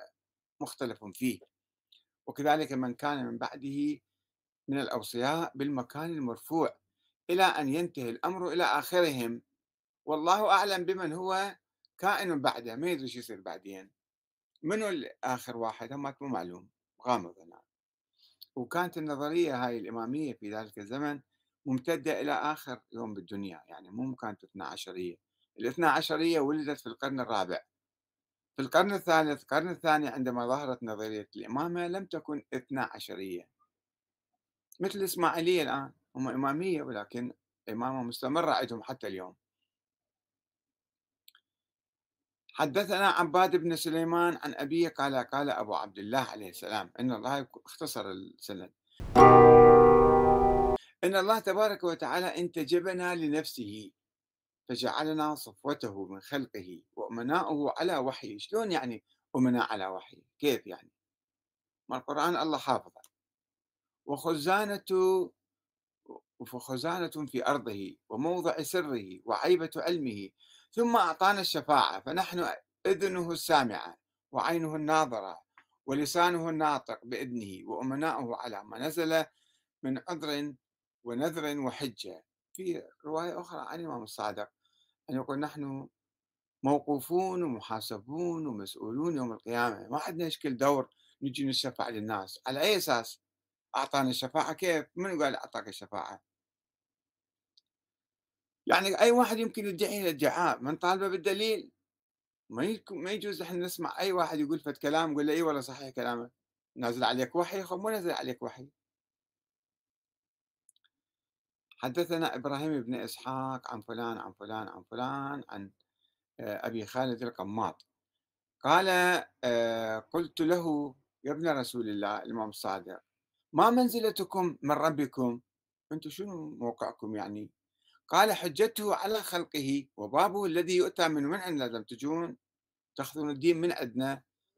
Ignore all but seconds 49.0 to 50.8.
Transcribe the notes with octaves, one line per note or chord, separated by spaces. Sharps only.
B2 D#3 G4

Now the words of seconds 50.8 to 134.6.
إن الله تبارك وتعالى انتجبنا لنفسه فجعلنا صفوته من خلقه وأمناؤه على وحيه. شلون يعني أمناء على وحيه؟ كيف يعني؟ ما القرآن الله حافظه. وخزانة وخزانة في أرضه وموضع سره وعيبة علمه. ثم أعطانا الشفاعة فنحن إذنه السامعة وعينه الناظرة ولسانه الناطق بإذنه وأمناؤه على ما نزل من عذر ونذر وحجة. في رواية أخرى عن الإمام الصادق أن يقول نحن موقوفون ومحاسبون ومسؤولون يوم القيامة. ما عندنا إشكال دور نجي نشفع للناس. على أي أساس؟ أعطانا الشفاعة كيف؟ من قال أعطاك الشفاعة؟ يعني أي واحد يمكن يدعي الادعاء من طالبة بالدليل؟ ما يجوز إحنا نسمع أي واحد يقول فت كلام نقول له إي والله صحيح كلامه نازل عليك وحي خب مو نازل عليك وحي. حدثنا إبراهيم بن إسحاق عن فلان عن فلان عن فلان عن آه، أبي خالد القماط. قال آه، قلت له يا ابن رسول الله الإمام الصادق ما منزلتكم من ربكم؟ أنتم شنو موقعكم يعني؟ قال حجته على خلقه وبابه الذي يؤتى من من عندنا تجون تأخذون الدين من عندنا